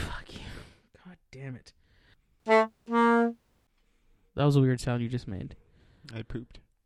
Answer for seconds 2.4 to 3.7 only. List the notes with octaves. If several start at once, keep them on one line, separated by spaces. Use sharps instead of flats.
A3
A#3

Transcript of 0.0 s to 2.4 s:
Fuck you. God damn it.